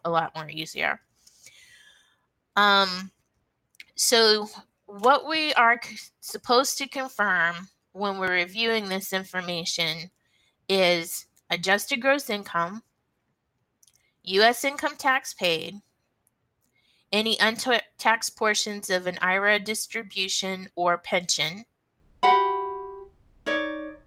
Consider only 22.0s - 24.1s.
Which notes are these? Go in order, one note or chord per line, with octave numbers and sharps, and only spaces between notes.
F#4 G4 F#5 B5
D#4 C#5 D5